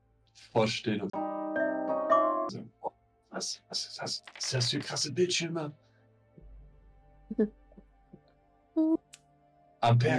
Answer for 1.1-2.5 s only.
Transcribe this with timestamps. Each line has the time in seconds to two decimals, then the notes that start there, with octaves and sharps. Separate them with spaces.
1.13 G3 D#4
1.56 C3 D5 E5
1.88 C#4 D#4 D#5
2.10 C#4 E4 F4 E5 C6 D6